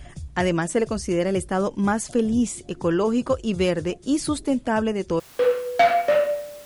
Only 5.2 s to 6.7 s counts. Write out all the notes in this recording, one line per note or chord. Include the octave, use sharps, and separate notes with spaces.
B4
F5
D5